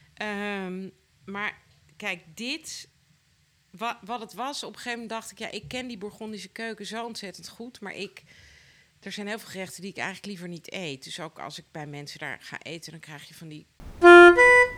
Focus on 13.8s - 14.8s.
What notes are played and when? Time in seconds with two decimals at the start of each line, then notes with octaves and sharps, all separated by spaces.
14.04 F4
14.37 B4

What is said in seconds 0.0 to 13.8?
Ehm, maar kijk, dit. Wat, wat het was, op een gegeven moment dacht ik, ja, ik ken die Bourgondische keuken zo ontzettend goed. Maar ik. Er zijn heel veel gerechten die ik eigenlijk liever niet eet. Dus ook als ik bij mensen daar ga eten, dan krijg je van die